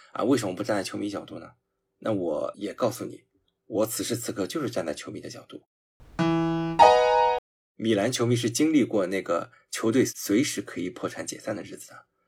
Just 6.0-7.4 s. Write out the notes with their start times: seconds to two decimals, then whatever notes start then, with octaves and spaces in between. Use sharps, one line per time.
6.19 E3
6.79 B4 D#5 F#5 G#5 A#5